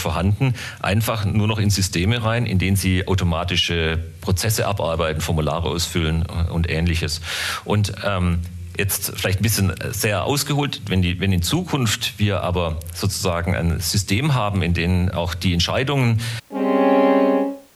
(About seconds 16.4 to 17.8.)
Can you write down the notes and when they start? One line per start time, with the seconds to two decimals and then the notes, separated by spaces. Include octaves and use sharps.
16.53 G3 G#3 C4 C#4